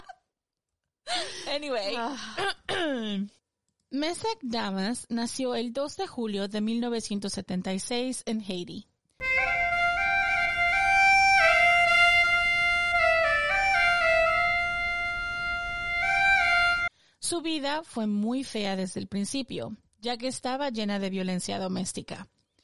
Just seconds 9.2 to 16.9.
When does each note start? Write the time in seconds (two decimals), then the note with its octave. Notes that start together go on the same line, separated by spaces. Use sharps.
9.22 C5
9.39 G5
9.46 F5
9.71 F5
9.97 G5
10.23 F5
10.29 G5
10.37 F5
10.47 F5
10.73 G5
11.40 E5
11.48 F5
11.87 F5
12.24 F5
12.94 F5
12.99 E5
13.24 D5
13.51 G5
13.75 F5
14.01 E5
14.26 F5
16.02 G5
16.40 F5